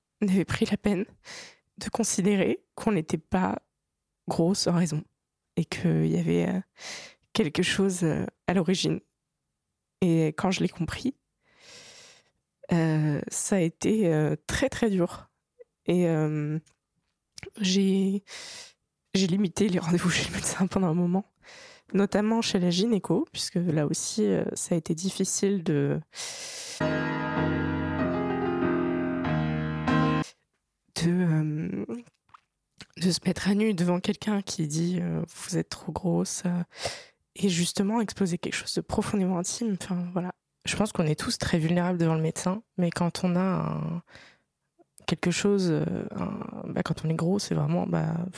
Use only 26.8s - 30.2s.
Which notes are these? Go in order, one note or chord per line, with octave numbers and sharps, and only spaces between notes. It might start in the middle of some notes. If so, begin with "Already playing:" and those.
Already playing: F1 F2 D#3 D#5
F1 F2 D#3
C2 C3 F3 D#5
G#4
G4
G4
F4
C2 C3 F3 D#4
D#2 D#3
D#2 D#3 C4
A#3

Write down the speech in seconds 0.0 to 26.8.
n'avait pris la peine de considérer qu'on n'était pas grosse raison et qu'il y avait euh, quelque chose à l'origine. Et quand je l'ai compris, euh, ça a été très très dur. Et j'ai j'ai limité les rendez-vous chez le médecin pendant un moment, notamment chez la gynéco, puisque là aussi ça a été difficile de